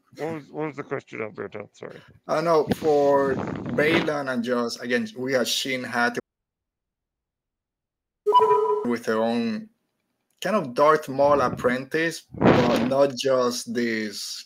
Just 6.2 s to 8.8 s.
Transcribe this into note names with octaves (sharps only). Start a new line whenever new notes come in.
G#4
B5
A4
G#4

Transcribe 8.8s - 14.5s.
with her own kind of Darth Maul apprentice, but not just these